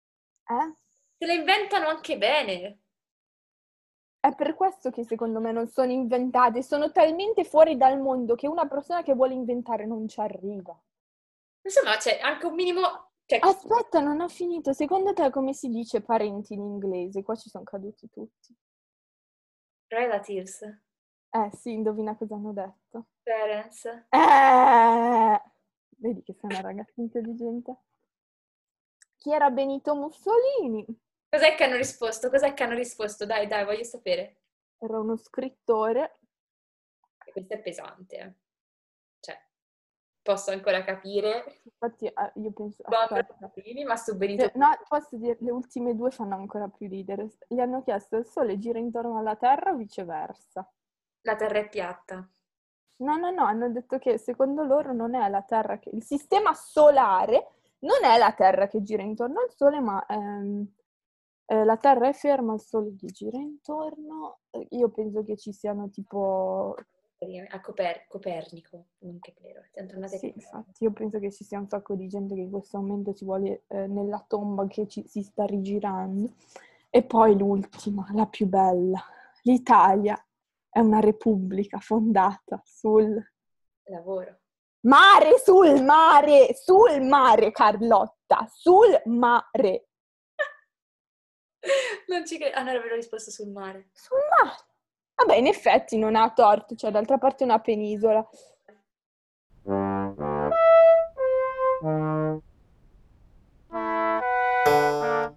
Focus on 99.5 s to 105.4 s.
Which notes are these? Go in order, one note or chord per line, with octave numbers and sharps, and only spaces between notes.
G2
D2
E5
C5
D#3
A3 E4
B4 F#5
D3
A#3 D4 A4